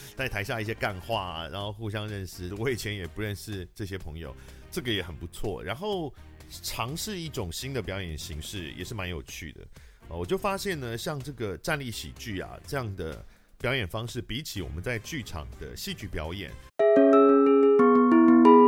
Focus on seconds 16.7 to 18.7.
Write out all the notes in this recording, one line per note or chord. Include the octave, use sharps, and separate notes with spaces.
G#4 E5
C#4 C#5
G#4 E6
C#4
G#4
G#4
B3 C#6
B3
E4
B3
G#4 B5